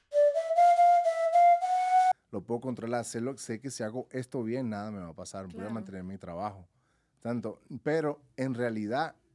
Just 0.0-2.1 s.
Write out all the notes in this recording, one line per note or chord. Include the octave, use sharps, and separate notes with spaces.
D5
E5
F5
F5
E5
F5
F#5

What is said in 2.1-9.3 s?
Lo puedo controlar. Sé, lo, sé que si hago esto bien, nada me va a pasar. Voy a mantener mi trabajo. Tanto, pero en realidad